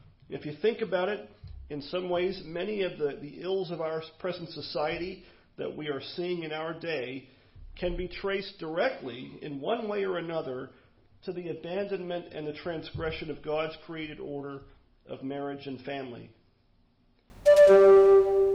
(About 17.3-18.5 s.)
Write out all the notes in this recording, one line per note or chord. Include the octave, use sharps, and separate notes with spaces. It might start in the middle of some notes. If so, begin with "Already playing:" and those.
D5
D5
G4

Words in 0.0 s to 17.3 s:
If you think about it, in some ways, many of the, the ills of our present society that we are seeing in our day can be traced directly, in one way or another, to the abandonment and the transgression of God's created order of marriage and family.